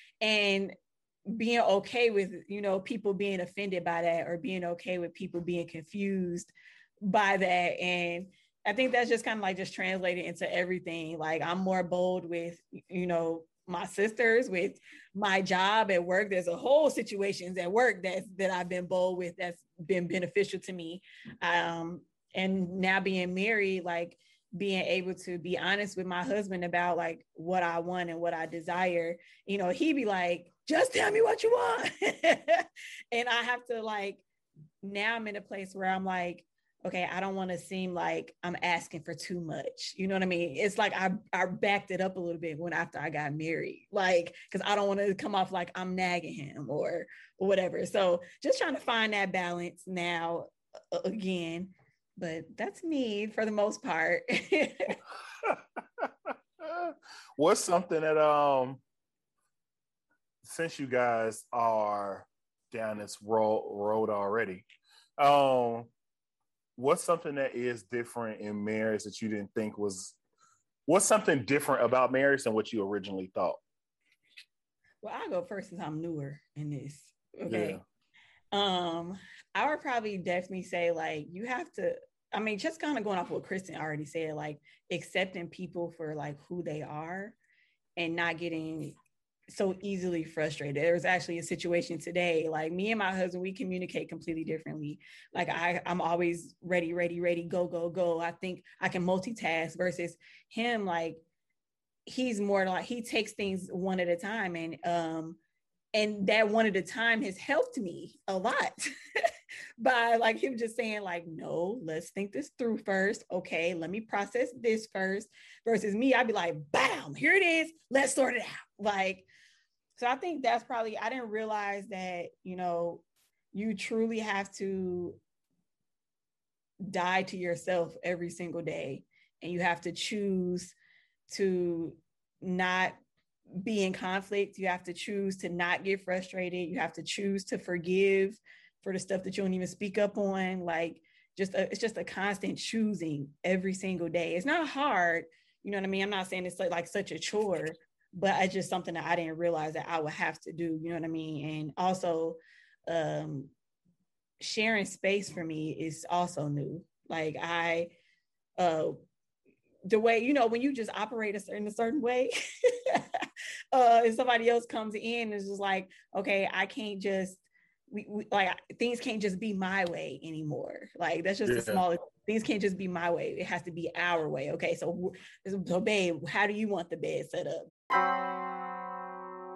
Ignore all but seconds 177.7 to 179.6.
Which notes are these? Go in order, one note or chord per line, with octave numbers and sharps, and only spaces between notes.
F#3 C4 B5 C6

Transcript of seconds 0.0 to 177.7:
And being okay with, you know, people being offended by that or being okay with people being confused by that. And I think that's just kind of like just translated into everything. Like I'm more bold with, you know, my sisters with my job at work there's a whole situations at work that that i've been bold with that's been beneficial to me um and now being married like being able to be honest with my husband about like what I want and what I desire, you know, he'd be like, just tell me what you want. and I have to like, now I'm in a place where I'm like, okay, I don't want to seem like I'm asking for too much. You know what I mean? It's like I, I backed it up a little bit when after I got married, like, because I don't want to come off like I'm nagging him or, or whatever. So just trying to find that balance now again but that's me for the most part. What's something that um since you guys are down this road road already, um what's something that is different in marriage that you didn't think was what's something different about marriage than what you originally thought? Well, I'll go first since I'm newer in this. Okay. Yeah. Um, I would probably definitely say like you have to. I mean, just kind of going off what Kristen already said, like accepting people for like who they are, and not getting so easily frustrated. There was actually a situation today, like me and my husband, we communicate completely differently. Like I, I'm always ready, ready, ready, go, go, go. I think I can multitask versus him, like he's more like he takes things one at a time. And um, and that one at a time has helped me a lot by like him just saying like no let's think this through first. Okay let me process this first. Versus me i'd be like bam here it is. Let's sort it out. Like so i think that's probably i didn't realize that you know you truly have to die to yourself every single day. And you have to choose to not be in conflict. You have to choose to not get frustrated. You have to choose to forgive for the stuff that you don't even speak up on. Like just a, it's just a constant choosing every single day. It's not hard, you know what I mean? I'm not saying it's like, like such a chore, but it's just something that I didn't realize that I would have to do, you know what I mean? And also um sharing space for me is also new. Like I uh the way you know when you just operate a certain a certain way uh if somebody else comes in and is just like okay i can't just we, we, like things can't just be my way anymore. Like that's just yeah. the smallest things can't just be my way. It has to be our way. Okay so so babe how do you want the bed set up?